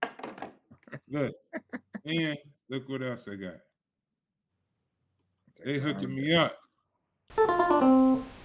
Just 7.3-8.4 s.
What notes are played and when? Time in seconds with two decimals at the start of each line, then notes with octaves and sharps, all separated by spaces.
7.38 A4
7.49 F4
7.60 F4
7.71 D4
7.81 C4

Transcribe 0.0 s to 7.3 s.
look, and look what else I got. They hooking me up.